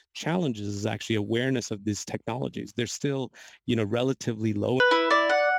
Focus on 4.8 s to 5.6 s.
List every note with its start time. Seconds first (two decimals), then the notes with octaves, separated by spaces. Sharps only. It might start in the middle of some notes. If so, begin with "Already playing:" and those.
Already playing: B4
4.91 E4
5.10 D5
5.29 F#5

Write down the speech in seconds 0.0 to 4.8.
challenges is actually awareness of these technologies. They're still, you know, relative relatively low